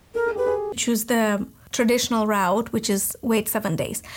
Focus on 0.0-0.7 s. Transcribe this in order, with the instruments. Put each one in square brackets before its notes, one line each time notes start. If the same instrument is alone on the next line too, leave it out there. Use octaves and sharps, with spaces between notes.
[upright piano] A4 [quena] A#4
[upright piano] G#4
[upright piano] G4 [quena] B4
[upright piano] G#4